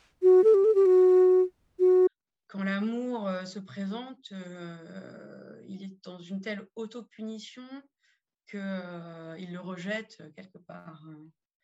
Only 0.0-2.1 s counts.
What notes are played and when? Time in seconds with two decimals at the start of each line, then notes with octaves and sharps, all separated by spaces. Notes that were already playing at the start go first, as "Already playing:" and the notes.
0.23 F#4
0.44 A4
0.54 G4
0.64 A4
0.75 G4
0.86 F#4
1.80 F#4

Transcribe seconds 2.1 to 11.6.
quand l'amour euh, se présente, il est dans une telle autopunition qu'il il le rejette quelque part.